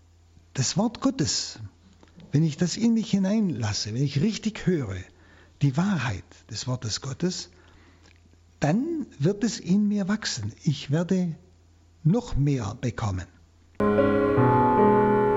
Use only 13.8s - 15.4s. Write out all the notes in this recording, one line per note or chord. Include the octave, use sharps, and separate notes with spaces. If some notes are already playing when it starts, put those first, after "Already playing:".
Already playing: G#2 G#3 C#4
C#4
B2
G#3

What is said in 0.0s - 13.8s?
das Wort Gottes, wenn ich das in mich hineinlasse, wenn ich richtig höre, die Wahrheit des Wortes Gottes, dann wird es in mir wachsen. Ich werde noch mehr bekommen.